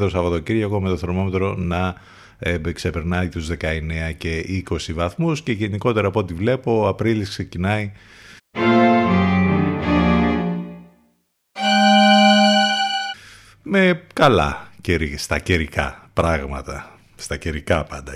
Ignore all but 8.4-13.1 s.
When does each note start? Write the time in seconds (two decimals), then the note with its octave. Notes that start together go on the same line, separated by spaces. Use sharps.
8.55 A#2 A3 F4 A4 C5 F5
9.06 F#2 F#3 G4 G#4
9.45 D3 D#3 A3
9.81 D#2 F3 D4 F#4 G#4 D5
11.58 G#3 G5 F#6